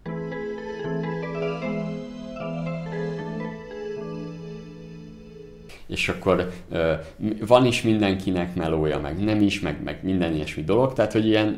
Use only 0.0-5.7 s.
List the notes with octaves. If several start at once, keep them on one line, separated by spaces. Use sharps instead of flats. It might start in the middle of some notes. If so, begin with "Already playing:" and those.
E3 A3 C4 E4 G#4 B4
G#4 B4
A4
G#4
E3 A3 C4 E4 A4
G#4 B4
B4 D5
E5
D5 F5
E3 G#3 B3 C5 E5
E5
E3 G#3 B3 D5 F5
C5 E5
A4
G#4 B4
E3 A3 D4 A4
B4
A4
G#4
E3 A3 D4